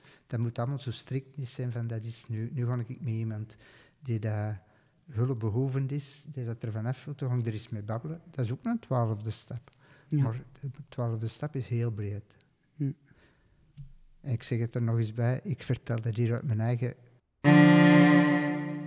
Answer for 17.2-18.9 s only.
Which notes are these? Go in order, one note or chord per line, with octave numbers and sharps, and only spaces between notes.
D3 F3